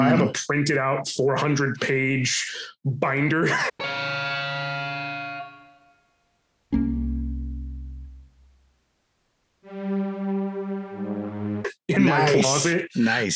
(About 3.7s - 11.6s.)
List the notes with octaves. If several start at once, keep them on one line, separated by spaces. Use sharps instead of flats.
C#5 F5
C2 A#3 C#4
G3
G#2